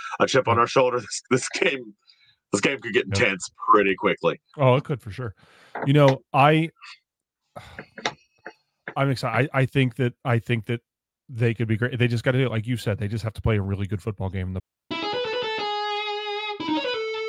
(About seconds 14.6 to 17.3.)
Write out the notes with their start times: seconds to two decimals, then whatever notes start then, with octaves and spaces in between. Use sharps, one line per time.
14.91 E4
15.03 G#4
15.14 B4
15.25 A4
15.34 B4
15.43 A4
15.59 G#4
16.60 E4
16.69 D#4
16.77 C#5
16.85 B4
16.94 A4